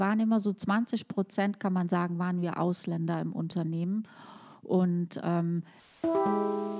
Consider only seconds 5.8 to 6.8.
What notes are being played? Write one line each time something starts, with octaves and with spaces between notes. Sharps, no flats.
E4
G4
G#3